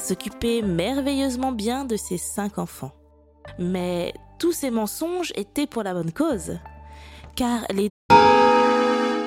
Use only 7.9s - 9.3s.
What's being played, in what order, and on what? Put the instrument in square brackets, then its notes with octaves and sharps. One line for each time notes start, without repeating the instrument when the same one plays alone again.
[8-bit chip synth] A#3 C4 D#4 [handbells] G#4 G#5 F6 [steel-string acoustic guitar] B4 [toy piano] A#5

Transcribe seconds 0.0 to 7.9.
s'occupait merveilleusement bien de ses cinq enfants. Mais tous ces mensonges étaient pour la bonne cause car les